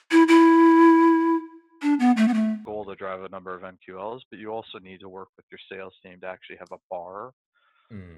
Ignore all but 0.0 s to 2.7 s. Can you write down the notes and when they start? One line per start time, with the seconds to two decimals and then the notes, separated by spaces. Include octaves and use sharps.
0.11 E4
0.28 E4
1.82 D4
2.00 B3
2.17 A3
2.28 B3
2.34 A3